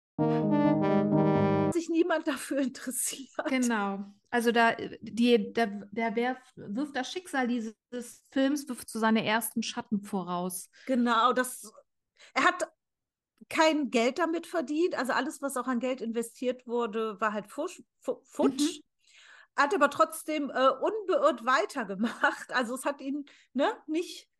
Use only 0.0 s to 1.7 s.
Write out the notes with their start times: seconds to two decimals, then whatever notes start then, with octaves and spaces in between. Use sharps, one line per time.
0.18 D#3 A#3
0.42 G#3
0.49 D4
0.65 D#3
0.81 G3
0.88 G#3
1.12 D#3 G3
1.35 G#2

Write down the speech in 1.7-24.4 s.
sich niemand dafür interessiert. Genau. Also da, die, der, der wirft, wirft das Schicksal dieses Films wirft zu seine ersten Schatten voraus. Genau, das er hat kein Geld damit verdient. Also alles, was auch an Geld investiert wurde, war halt futsch. futsch. Mhm. Hat aber trotzdem äh, unbeirrt weitergemacht. Also es hat ihn ne, nicht